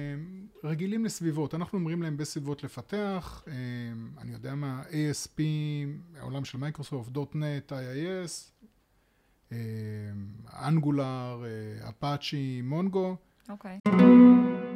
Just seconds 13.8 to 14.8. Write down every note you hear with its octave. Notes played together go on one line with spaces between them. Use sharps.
G#3
F#3
B3